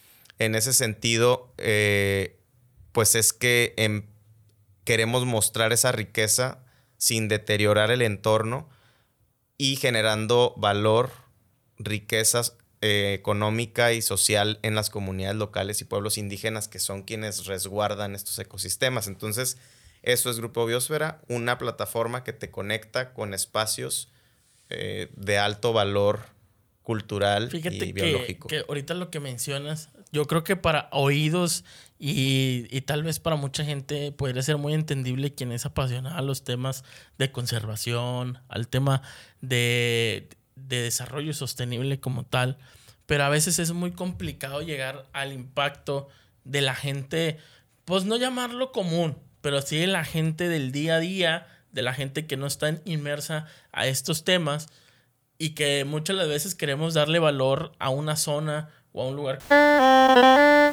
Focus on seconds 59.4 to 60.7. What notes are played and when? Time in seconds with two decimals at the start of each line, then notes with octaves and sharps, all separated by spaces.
59.51 D4
59.79 C4
60.08 C4
60.15 B3
60.22 C4
60.37 D4